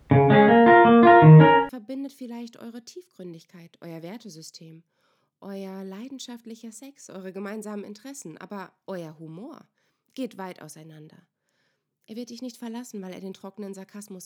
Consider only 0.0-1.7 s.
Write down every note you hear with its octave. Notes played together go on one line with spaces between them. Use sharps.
C#3
G#3 C#4 G#4
A#3
F4 A#4
A#3
F4 A#4
D#3
C#4 A#4